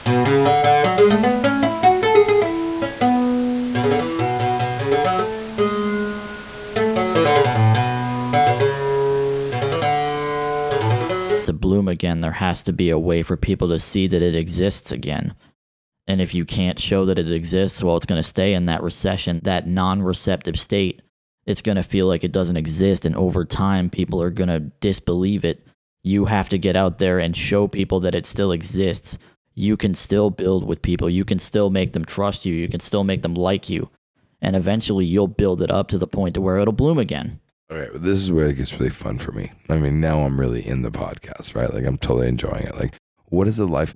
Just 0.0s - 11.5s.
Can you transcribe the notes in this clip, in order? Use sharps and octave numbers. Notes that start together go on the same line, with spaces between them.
B2
C#3
D3
D3
F#3
G#3
A3
B3
C#4
E4
F#4
A4
G#4
G#4
E4
C#4
B3
B2
C#3
D3
E3
B2
B2
B2
C#3
D3
F#3
A3
G#3
A3
F#3
E3
D3
C#3
B2
A2
B2
D3
B2
C#3
B2
C#3
E3
D3
C#3
A2
B2
E3
F#3
G#3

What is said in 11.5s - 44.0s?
to bloom again, there has to be a way for people to see that it exists again. And if you can't show that it exists, well, it's going to stay in that recession, that non receptive state. It's going to feel like it doesn't exist. And over time, people are going to disbelieve it. You have to get out there and show people that it still exists. You can still build with people. You can still make them trust you. You can still make them like you. And eventually, you'll build it up to the point to where it'll bloom again. All right, this is where it gets really fun for me. I mean, now I'm really in the podcast, right? Like I'm totally enjoying it. Like, what does a life